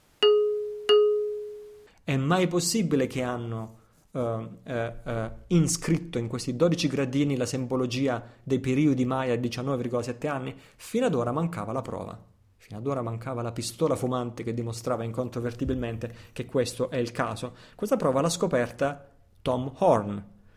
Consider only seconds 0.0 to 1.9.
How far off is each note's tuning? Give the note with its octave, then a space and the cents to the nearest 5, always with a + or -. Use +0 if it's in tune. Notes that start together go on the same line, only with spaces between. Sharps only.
G#4 +15
G#4 +15